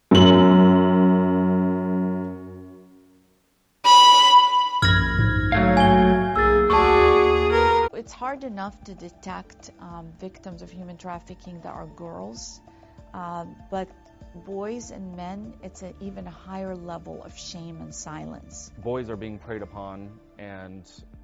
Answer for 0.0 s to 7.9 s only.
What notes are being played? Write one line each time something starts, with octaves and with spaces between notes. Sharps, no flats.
F#2 F#7
B5
A#1 F#2 F6 G#6 A#6
G#2
F#3 A3 F5
G#5 G7
B1 A#3 G#4 E6 A6
D2 F#4 G#4 D5 A5 C#6
D#2
A#4 B4